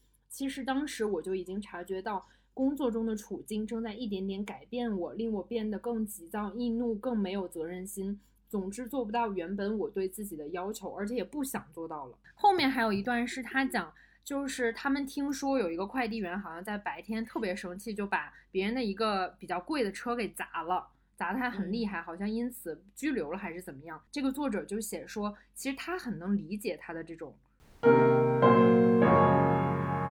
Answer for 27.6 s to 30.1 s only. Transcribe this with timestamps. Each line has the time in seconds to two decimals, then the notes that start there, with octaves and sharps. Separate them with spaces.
27.83 C3 D#3 A#3 A#4
28.42 A#2 F#3 A#3 C5
29.02 F#2 C#3 F3 G#3 C#5